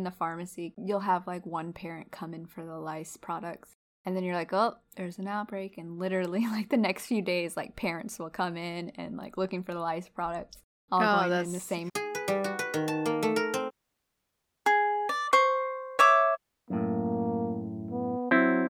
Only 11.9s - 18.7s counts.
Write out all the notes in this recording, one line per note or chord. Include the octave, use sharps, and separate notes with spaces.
G#4
B4
G3
F#4
B4
D#3
A5
A#3
A3
A#4
C4
G#4
D5
C5 C#6
C#5 E5 D6
F#2 A2 A#3
B3
F#3 C4 E4